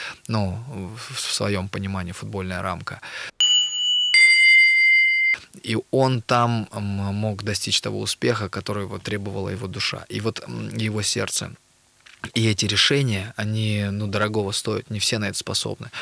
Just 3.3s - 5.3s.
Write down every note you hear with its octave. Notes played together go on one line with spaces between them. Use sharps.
F#7
C7